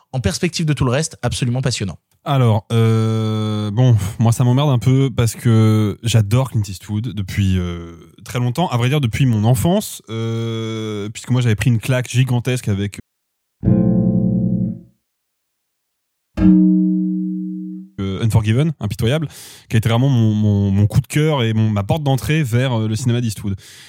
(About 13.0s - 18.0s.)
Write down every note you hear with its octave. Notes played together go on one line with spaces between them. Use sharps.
B1 A2 F3
F#3 D#4